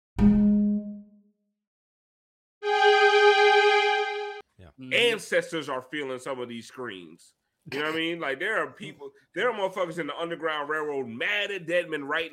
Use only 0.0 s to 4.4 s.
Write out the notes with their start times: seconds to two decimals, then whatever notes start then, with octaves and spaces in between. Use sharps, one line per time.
0.19 G#3
2.61 G#4 G5